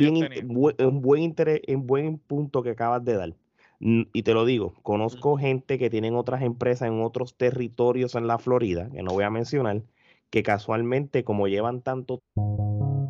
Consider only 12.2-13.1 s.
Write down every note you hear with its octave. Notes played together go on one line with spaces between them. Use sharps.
G#2
G#2
C#3